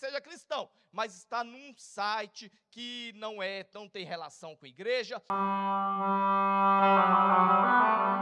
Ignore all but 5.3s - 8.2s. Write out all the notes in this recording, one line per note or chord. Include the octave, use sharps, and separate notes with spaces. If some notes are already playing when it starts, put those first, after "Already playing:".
Already playing: G3
G3
G3
F#3
G3
F#3
G3
B3
A3
G3